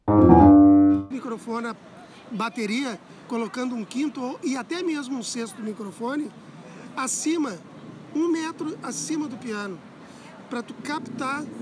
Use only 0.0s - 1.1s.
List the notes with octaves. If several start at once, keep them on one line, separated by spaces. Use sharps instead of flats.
G#2
F2
E2
G2